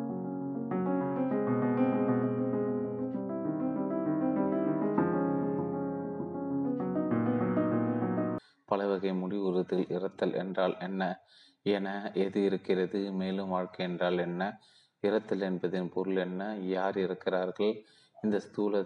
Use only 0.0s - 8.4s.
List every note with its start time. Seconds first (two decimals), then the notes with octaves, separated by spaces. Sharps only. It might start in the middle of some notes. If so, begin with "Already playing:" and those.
Already playing: C#3 A#3 C#4
0.09 F#3
0.24 C#4
0.41 C#3
0.55 A#3
0.71 F#3
0.86 C#4
1.00 C#3
1.16 C4
1.31 G#3
1.47 B2
1.62 B2
1.77 C4
1.92 G#3
2.08 B2
2.23 B2
2.38 C4
2.53 G#3
2.68 B2
2.84 B2
2.99 C4
3.14 G3
3.29 E4
3.45 D#3
3.60 C4
3.76 G3
3.90 E4
4.06 D#3
4.21 C4
4.36 G3
4.52 E4
4.66 D#3
4.81 G#3
4.98 F3
5.13 C#4
5.28 C#3
5.42 G#3
5.58 F3
5.73 C#4
5.89 C#3
6.04 G#3
6.20 F3
6.34 C#4
6.50 C#3
6.65 B3
6.80 F#3
6.95 D#4
7.11 A#2
7.26 B3
7.40 F#3
7.57 D#4
7.71 A#2
7.87 B3
8.02 F#3
8.17 D#4